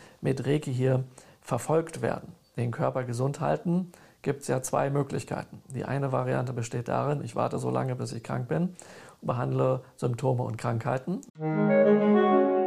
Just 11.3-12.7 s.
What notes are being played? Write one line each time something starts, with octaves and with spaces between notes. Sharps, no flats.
D#3
G#3
C#5
G#3
G#3
F#4
C#4
F#4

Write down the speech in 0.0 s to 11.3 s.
mit Reiki hier verfolgt werden. Den Körper gesund halten gibt es ja zwei Möglichkeiten. Die eine Variante besteht darin, ich warte so lange, bis ich krank bin behandle Symptome und Krankheiten.